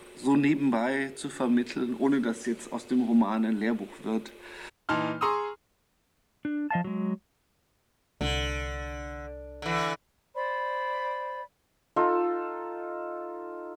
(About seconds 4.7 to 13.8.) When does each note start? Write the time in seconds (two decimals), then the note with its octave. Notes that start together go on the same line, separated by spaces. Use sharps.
4.89 A#2 E3 D#4 A5 C6 F6
5.21 G#4 A#5 C6 C#6 D#6 E6
6.45 D4
6.70 F3 D#5 F5 A5
6.84 F#3 G#3
8.21 C2 D3
9.62 D3 E3
10.33 C5 D5 B5
11.96 D#4 F4 A4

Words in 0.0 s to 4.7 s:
so nebenbei zu vermitteln, ohne dass jetzt aus dem Roman ein Lehrbuch wird.